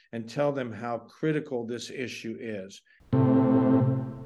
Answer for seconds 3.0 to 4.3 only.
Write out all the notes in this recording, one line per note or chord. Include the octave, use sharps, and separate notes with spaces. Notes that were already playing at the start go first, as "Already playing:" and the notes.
A2 C3